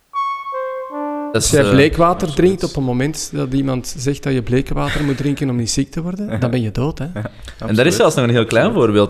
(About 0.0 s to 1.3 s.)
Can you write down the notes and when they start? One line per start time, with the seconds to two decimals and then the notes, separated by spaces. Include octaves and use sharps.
0.14 C#6
0.53 C5
0.92 D4